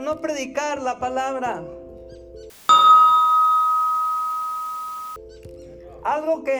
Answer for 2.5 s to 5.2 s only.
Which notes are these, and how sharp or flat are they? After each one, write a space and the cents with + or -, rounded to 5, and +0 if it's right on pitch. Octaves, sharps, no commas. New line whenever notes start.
B5 -25 D#6 +30